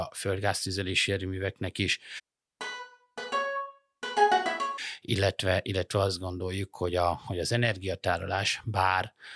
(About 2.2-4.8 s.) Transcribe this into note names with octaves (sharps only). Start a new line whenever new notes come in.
B4 B5
B4 B5
C#5 C#6
B4 B5
G#4 G#5
F#4 F#5
E4 E5
C#5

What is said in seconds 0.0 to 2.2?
a földgáztüzelési erőműveknek is,